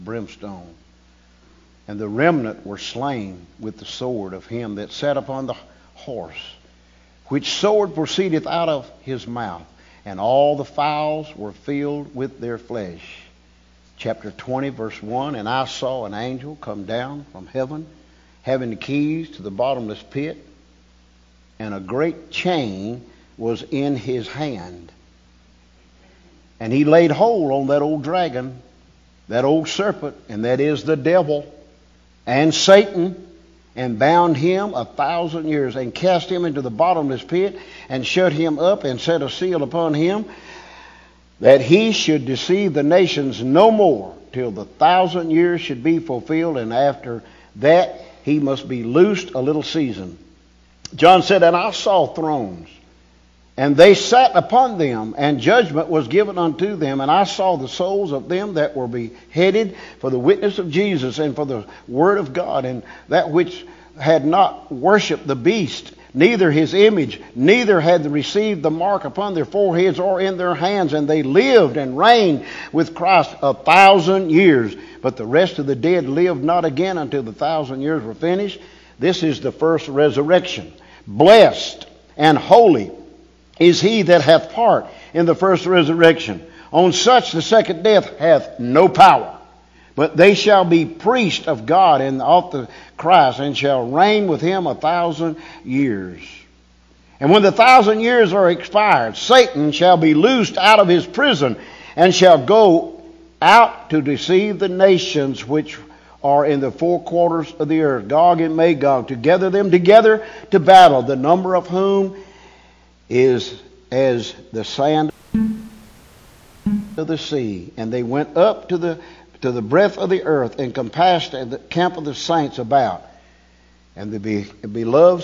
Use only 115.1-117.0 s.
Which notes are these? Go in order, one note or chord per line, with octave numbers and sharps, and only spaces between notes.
A3
G#3